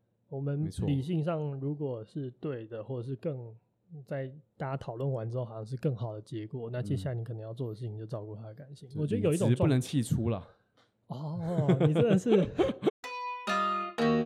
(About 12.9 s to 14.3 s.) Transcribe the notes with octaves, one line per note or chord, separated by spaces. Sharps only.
B4
G3 F4 D#5
D#2 F#4 G4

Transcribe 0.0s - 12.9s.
我们理性上如果是对的，或者是更。在大家讨论完之后，好像是更好的结果。那接下来你可能要做的事情，就照顾他的感性。嗯、我觉得有一种不能气出了。哦，你真的是，